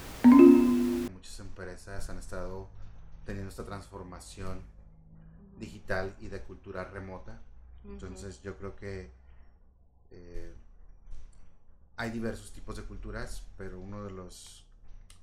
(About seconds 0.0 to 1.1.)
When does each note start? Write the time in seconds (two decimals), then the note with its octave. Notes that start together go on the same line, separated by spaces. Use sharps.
0.24 B3
0.32 C#4
0.39 F4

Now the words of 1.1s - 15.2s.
muchas empresas han estado teniendo esta transformación digital y de cultura remota. Entonces yo creo que eh, hay diversos tipos de culturas, pero uno de los